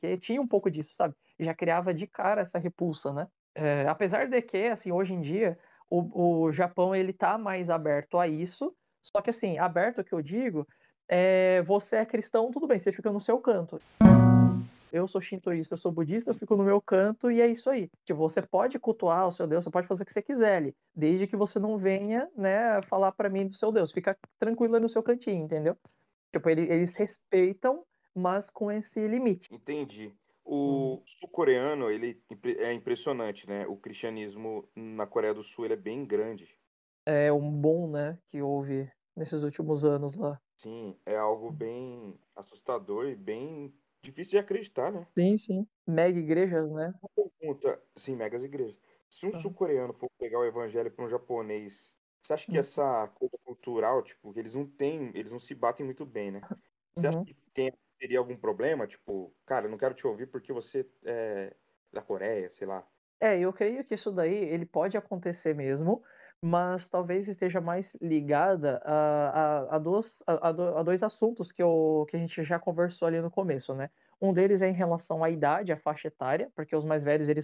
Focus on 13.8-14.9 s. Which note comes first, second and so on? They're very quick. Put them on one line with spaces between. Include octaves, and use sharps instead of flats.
A3 F#3 A#2 B3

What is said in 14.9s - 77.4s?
Eu sou shintoísta, eu sou budista, eu fico no meu canto e é isso aí. Tipo, você pode cultuar o seu Deus, você pode fazer o que você quiser ali, desde que você não venha, né, falar para mim do seu Deus. Fica tranquilo no seu cantinho, entendeu? Tipo, ele, eles respeitam, mas com esse limite. Entendi. O hum. sul-coreano, ele é impressionante, né? O cristianismo na Coreia do Sul ele é bem grande é um bom, né, que houve nesses últimos anos lá. Sim, é algo bem assustador e bem difícil de acreditar, né? Sim, sim. Mega igrejas, né? Uma pergunta, sim, megas igrejas. Se um sul-coreano for pegar o evangelho para um japonês Você acha que Uhum. essa coisa cultural, tipo, que eles não têm, eles não se batem muito bem, né? Você acha Uhum. que tem, teria algum problema? Tipo, cara, eu não quero te ouvir porque você é da Coreia, sei lá. É, eu creio que isso daí ele pode acontecer mesmo, mas talvez esteja mais ligada a, a, a, dois, a, a do- a dois assuntos que, eu, que a gente já conversou ali no começo, né? Um deles é em relação à idade, à faixa etária, porque os mais velhos eles